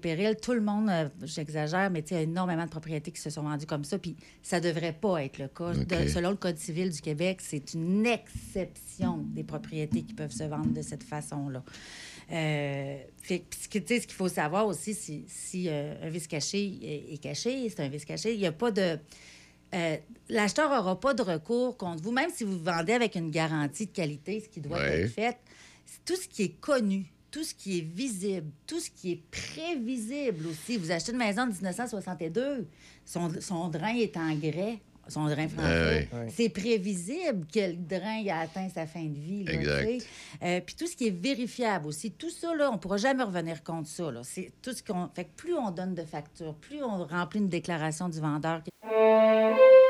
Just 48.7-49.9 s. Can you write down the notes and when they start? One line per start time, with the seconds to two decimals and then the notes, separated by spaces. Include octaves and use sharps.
48.87 A3
49.53 C5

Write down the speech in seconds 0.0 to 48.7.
péril. Tout le monde, euh, j'exagère, mais il y a énormément de propriétés qui se sont vendues comme ça. Puis ça devrait pas être le cas. De- selon le Code civil du Québec, c'est une exception des propriétés qui peuvent se vendre de cette façon-là. Euh, fait ce qu'il faut savoir aussi, si, si euh, un vice caché est, est caché, c'est un vice caché, il n'y a pas de. euh, L'acheteur n'aura pas de recours contre vous, même si vous vendez avec une garantie de qualité, ce qui doit Ouais. être fait. Tout ce qui est connu, tout ce qui est visible, tout ce qui est prévisible aussi. Vous achetez une maison de 1962, son, son drain est en grès, son drain français. Ah ouais. C'est prévisible que le drain il a atteint sa fin de vie. là, Exact. Euh, Puis tout ce qui est vérifiable aussi, tout ça, là, on ne pourra jamais revenir contre ça. là. C'est tout ce qu'on. Fait que plus on donne de factures, plus on remplit une déclaration du vendeur, qui